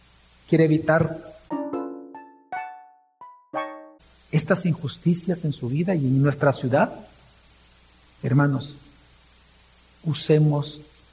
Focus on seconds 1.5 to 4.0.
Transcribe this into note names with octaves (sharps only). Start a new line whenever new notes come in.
C#4 D4 E4 D5 A#5
C#4 F4 A4 B4 E6
A5
F#5 A5
B5
D#4 C#5 D#5 G5 A5 C#6